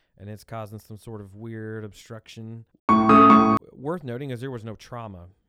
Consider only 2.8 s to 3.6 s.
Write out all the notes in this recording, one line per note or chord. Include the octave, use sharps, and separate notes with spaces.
A2 C#6
A3 C#4 D#6
A2 C#6